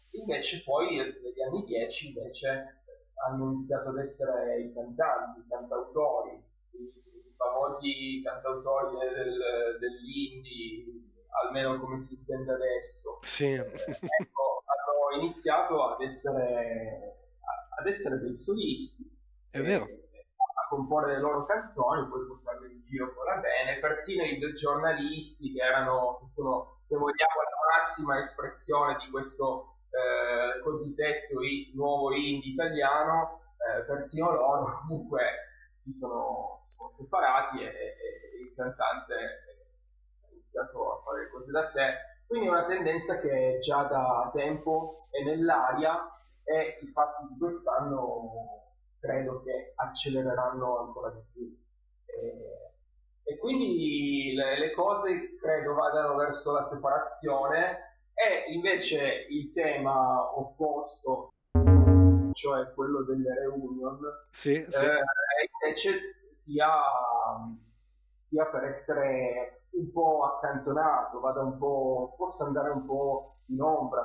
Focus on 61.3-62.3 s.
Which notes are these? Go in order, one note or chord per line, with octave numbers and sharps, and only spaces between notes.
E2
F#2
E2
F#2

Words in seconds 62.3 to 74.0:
cioè quello delle reunion, sì, sì. Eh, invece sia, stia per essere un po' accantonato, vada un po', possa andare un po' in ombra